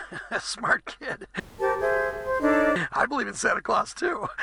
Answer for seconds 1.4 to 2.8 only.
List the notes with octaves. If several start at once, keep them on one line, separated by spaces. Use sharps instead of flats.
G4 A#4 C5 A5
G#4 C5 E5
C5 C6
D4 D#4 A4 C#5